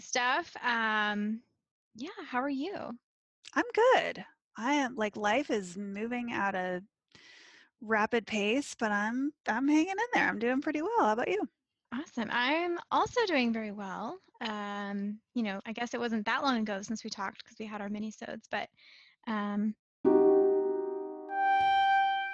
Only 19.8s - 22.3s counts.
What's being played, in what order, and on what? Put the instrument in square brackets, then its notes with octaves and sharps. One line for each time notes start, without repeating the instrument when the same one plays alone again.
[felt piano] D#4 F#4 G4
[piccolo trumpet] G5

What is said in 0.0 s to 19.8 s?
stuff. Um, yeah, how are you? I'm good. I am like life is moving at a rapid pace, but I'm I'm hanging in there. I'm doing pretty well. How about you? Awesome. I'm also doing very well. Um, you know, I guess it wasn't that long ago since we talked because we had our mini-sodes, but um,